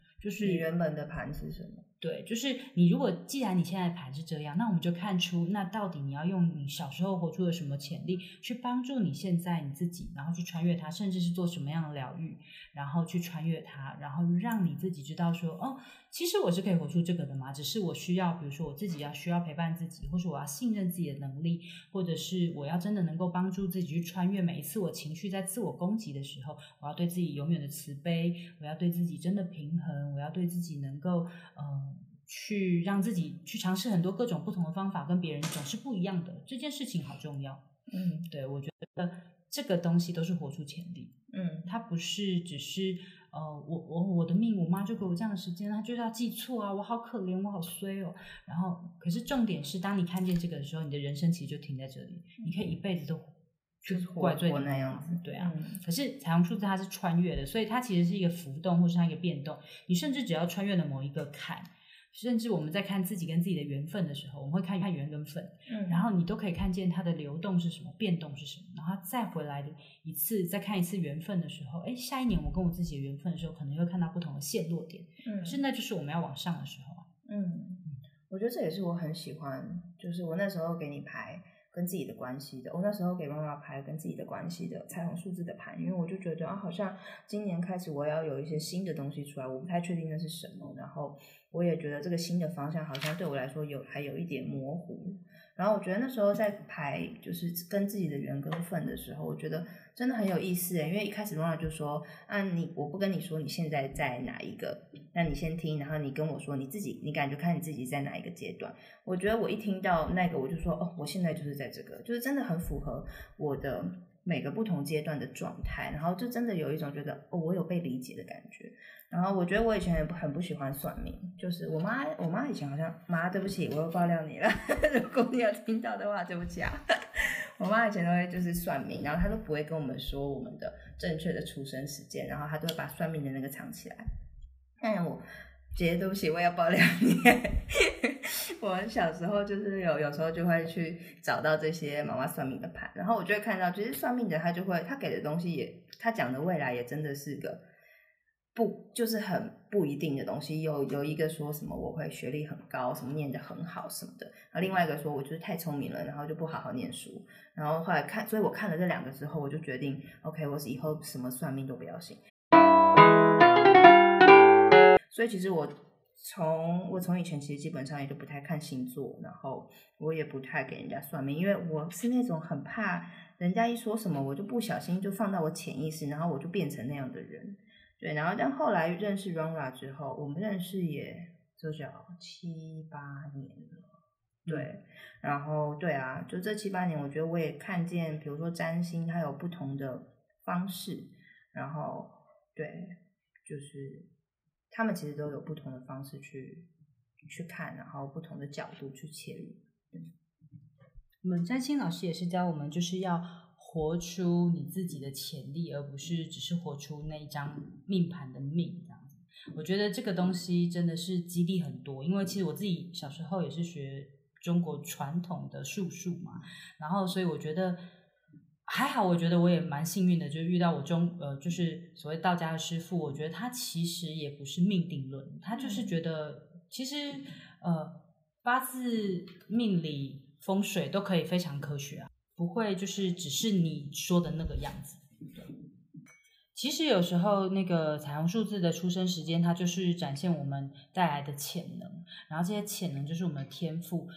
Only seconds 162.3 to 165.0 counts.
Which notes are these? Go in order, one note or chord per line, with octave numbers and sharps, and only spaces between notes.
G2 E4
E3 G#3
B2 F4
G#4
G4
F#4
G3 F4
F#4
A2 G4
F#3 G#4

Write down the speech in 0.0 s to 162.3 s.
就是你原本的盘是什么？对，就是你如果既然你现在盘是这样，那我们就看出那到底你要用你小时候活出的什么潜力，去帮助你现在你自己，然后去穿越它，甚至是做什么样的疗愈，然后去穿越它，然后让你自己知道说，哦，其实我是可以活出这个的嘛，只是我需要，比如说我自己要需要陪伴自己，或是我要信任自己的能力，或者是我要真的能够帮助自己去穿越每一次我情绪在自我攻击的时候，我要对自己永远的慈悲，我要对自己真的平衡，我要对自己能够嗯。去让自己去尝试很多各种不同的方法，跟别人总是不一样的这件事情好重要。嗯对我觉得这个东西都是活出潜力，嗯它不是只是呃我我我的命，我妈就给我这样的时间，她就是要记错啊，我好可怜，我好衰哦。然后可是重点是，当你看见这个的时候，你的人生其实就停在这里，你可以一辈子都去就是活怪罪那样子对啊。嗯可是彩虹数字它是穿越的，所以它其实是一个浮动，或是它一个变动。你甚至只要穿越了某一个坎，甚至我们在看自己跟自己的缘分的时候，我们会看看缘跟分，嗯然后你都可以看见它的流动是什么，变动是什么，然后再回来的一次，再看一次缘分的时候，哎，下一年我跟我自己的缘分的时候，可能会看到不同的线落点。嗯可是那就是我们要往上的时候啊。嗯，我觉得这也是我很喜欢，就是我那时候给你排跟自己的关系的，我那时候给妈妈排跟自己的关系的彩虹数字的盘，因为我就觉得啊，好像今年开始我要有一些新的东西出来，我不太确定那是什么，然后我也觉得这个新的方向好像对我来说有还有一点模糊，然后我觉得那时候在排就是跟自己的缘跟分的时候，我觉得 真的很有意思诶，因为一开始 Rona 就说啊，你我不跟你说你现在在哪一个，那你先听，然后你跟我说你自己，你感觉看你自己在哪一个阶段。我觉得我一听到那个，我就说哦，我现在就是在这个，就是真的很符合我的每个不同阶段的状态，然后就真的有一种觉得哦，我有被理解的感觉。然后我觉得我以前很不很不喜欢算命，就是我妈，我妈以前好像妈，对不起，我又爆料你了，如果你有听到的话，对不起啊。我妈以前都会就是算命，然后她都不会跟我们说我们的正确的出生时间，然后她都会把算命的那个藏起来。但我姐姐，对不起，我也要爆料你。我小时候就是有有时候就会去找到这些妈妈算命的盘，然后我就会看到，其实算命的他就会他给的东西也，他讲的未来也真的是个不就是很不一定的东西。有有一个说什么我会学历很高，什么念得很好什么的，然后另外一个说我就是太聪明了，然后就不好好念书。然后后来看，所以我看了这两个之后，我就决定，OK，我以后什么算命都不要信。